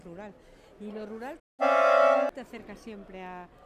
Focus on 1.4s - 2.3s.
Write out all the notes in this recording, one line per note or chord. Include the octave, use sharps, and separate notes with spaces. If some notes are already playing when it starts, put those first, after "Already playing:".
C4 C#4 D5 E5 F5